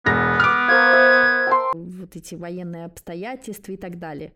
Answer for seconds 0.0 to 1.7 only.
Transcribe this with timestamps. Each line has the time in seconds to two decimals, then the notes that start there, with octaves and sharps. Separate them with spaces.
0.06 E1 B3 A#6
0.40 D6 F6
0.68 A#4 C5 F5 G#6
0.93 E5
1.47 G5 A5 C6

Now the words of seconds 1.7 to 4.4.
вот эти военные обстоятельства и так далее.